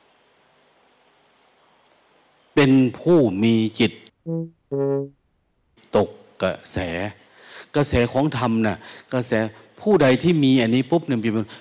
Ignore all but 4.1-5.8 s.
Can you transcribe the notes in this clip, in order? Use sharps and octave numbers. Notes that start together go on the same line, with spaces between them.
E3
C#3